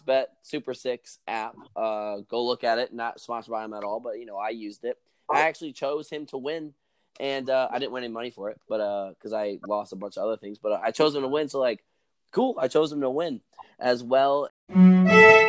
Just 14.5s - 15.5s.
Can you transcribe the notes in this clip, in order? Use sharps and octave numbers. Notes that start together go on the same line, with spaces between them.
F#3
A4 E5